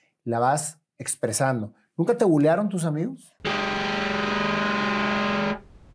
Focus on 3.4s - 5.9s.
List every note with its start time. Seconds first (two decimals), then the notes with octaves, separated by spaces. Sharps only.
3.45 G#3 G4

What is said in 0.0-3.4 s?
la vas expresando, ¿nunca te bulearon tus amigos?